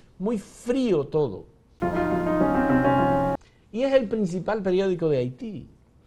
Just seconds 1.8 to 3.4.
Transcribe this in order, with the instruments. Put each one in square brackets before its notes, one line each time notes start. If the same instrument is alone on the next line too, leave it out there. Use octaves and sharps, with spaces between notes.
[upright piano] F2 F4
D#4
F4
F2 F4
D#4
F3 C#4
C4
C3 C4
C#4
F3 F4